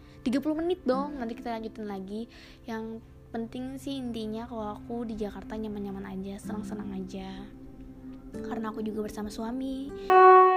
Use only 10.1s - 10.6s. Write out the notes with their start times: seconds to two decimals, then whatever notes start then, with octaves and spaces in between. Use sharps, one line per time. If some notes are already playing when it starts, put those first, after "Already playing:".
Already playing: F#4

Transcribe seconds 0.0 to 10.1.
30 menit dong. Nanti kita lanjutin lagi. Yang penting sih intinya kalau aku di Jakarta nyaman-nyaman aja senang-senang aja. Karena aku juga bersama suami.